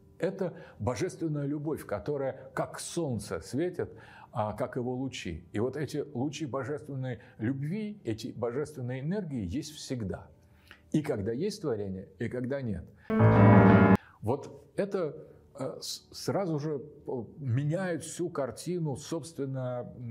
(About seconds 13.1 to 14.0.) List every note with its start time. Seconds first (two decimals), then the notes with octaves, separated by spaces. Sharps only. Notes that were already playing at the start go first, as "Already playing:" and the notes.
Already playing: A3
13.19 A1
13.36 G2
13.53 F#2
13.70 F#2